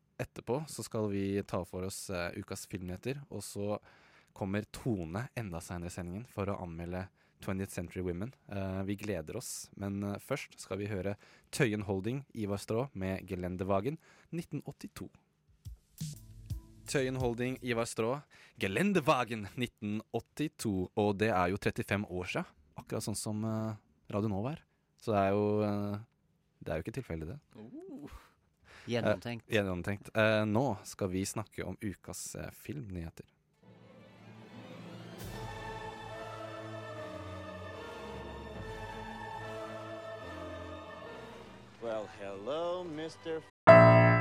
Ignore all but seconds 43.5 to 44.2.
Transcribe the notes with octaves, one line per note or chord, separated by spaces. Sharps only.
A#1 E5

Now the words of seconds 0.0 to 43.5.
etterpå så skal vi ta for oss uh, ukas filmnyheter, og så kommer Tone enda seinere i sendingen for å anmelde 20th Century Women. Uh, vi gleder oss, men først skal vi høre Tøyen Holding, Ivar Strå med Gelendevagen 1982. Tøyen Holding, Ivar Strå, Gelendewagen 1982. Og det er jo 35 år siden, akkurat sånn som eh, Radio Nova er. Så det er jo eh, Det er jo ikke tilfeldig, det. Uh, Gjennomtenkt. Gjennomtenkt. Eh, nå skal vi snakke om ukas eh, filmnyheter. Well, hello, Mr.